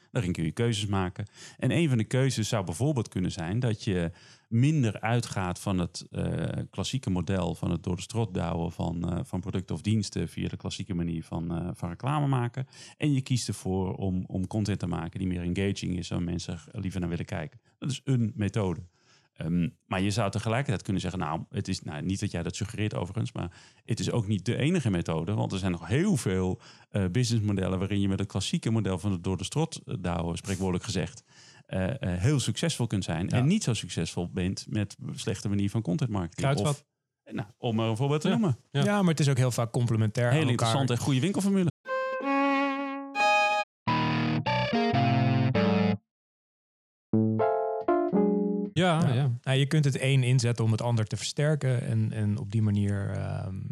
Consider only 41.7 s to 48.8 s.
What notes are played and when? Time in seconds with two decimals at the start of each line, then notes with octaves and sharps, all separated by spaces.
41.87 C5
42.24 C#4
43.16 D#5 G#5
43.88 A#2 D#3 B5
44.47 B1 C#5 D5 A5
44.73 A#3 G#4 A#4 F5
44.93 A2 C3 F5
45.55 G#2 F#3 A4 D5
47.13 A2
47.39 A4 C5 E5 F5 G#5
47.88 D4 F4 E5
48.13 F#3 G#3 D4 G#4